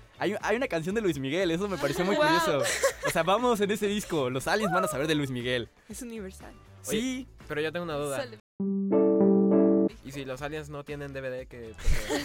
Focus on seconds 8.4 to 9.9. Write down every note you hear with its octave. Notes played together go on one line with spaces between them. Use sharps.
G3
C#4 E4 A4 D5
G3
C#4 E4 A4 D5